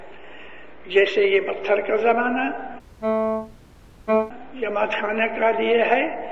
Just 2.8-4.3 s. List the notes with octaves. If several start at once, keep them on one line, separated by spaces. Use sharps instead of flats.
A3
A3